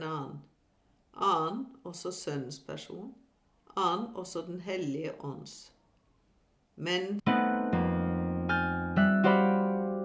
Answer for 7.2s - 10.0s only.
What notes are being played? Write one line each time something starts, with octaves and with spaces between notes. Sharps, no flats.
A3 B3 C4 D#4 B4 F#5
F2 A#3
G#5 F6 G6 A6
G3 E5 F#6
F#4 G4 C5 D5 F5 B5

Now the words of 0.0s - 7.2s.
annen, annen også Sønnens person, annen også Den hellige ånds. Men